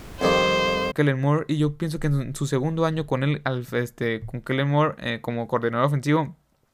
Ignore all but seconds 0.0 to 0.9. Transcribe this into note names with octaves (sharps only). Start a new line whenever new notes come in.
F2 D#3 G3 C5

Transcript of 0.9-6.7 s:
Kellen Moore y yo pienso que en su segundo año con él, este, con Kellen Moore eh, como coordinador ofensivo,